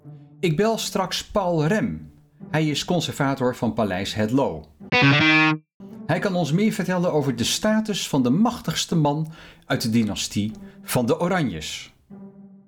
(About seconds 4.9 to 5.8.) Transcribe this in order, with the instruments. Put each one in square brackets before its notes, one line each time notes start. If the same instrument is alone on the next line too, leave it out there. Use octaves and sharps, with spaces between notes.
[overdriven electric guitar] B3
C#3
D3
D#3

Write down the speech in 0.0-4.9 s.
Ik bel straks Paul Rem. Hij is conservator van Paleis Het Loo.